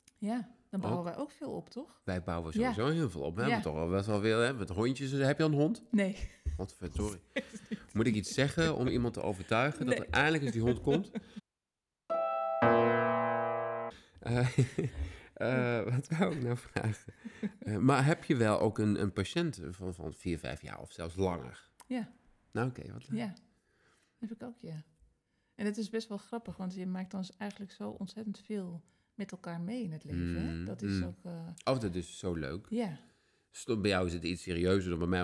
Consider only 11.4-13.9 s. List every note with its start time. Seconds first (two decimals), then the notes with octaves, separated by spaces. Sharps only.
12.10 E5 G5
12.62 A#2 B4 E5